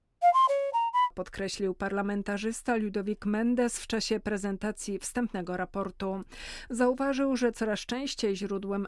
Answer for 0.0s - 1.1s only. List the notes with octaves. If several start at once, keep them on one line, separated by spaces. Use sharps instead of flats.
F5
C6
C#5
A#5
B5